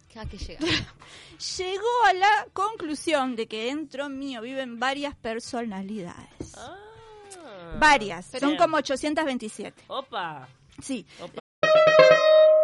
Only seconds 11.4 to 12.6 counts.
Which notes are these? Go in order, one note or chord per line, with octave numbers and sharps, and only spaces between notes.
D#5
E5
D#5
C5
D#5